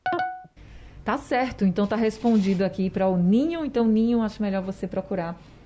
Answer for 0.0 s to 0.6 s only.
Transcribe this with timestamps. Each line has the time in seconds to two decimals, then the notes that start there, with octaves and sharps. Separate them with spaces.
0.06 F#5
0.13 F4
0.19 F#5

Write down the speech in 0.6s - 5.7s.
Tá certo, então tá respondido aqui para o Ninho. Então, Ninho, acho melhor você procurar